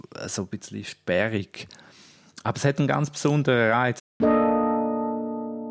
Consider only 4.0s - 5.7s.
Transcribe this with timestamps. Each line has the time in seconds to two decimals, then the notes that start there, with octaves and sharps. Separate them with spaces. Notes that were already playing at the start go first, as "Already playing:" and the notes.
4.20 A#3 D4 A4 D#5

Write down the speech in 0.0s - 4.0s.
so ein bisschen sperrig. Aber es hat einen ganz besonderen Reiz.